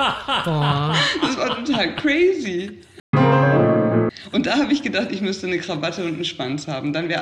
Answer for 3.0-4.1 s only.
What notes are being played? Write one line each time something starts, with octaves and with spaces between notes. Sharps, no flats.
C#3 F3 C4 F4
A#4
C5
C#5
A#2 F3 A3 D#4
A#2 F3 A3